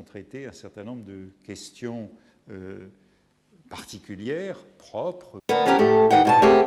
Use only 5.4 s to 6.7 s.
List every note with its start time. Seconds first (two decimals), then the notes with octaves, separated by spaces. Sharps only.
5.49 D2 A#3 B3
5.66 F3 B3 C#4 G4 A#4
5.78 A2 A3 G4
6.10 D#3 B3 F#5 G5
6.25 G#2 B2 A5
6.42 A3 B3 C4 G4 G#4 A#4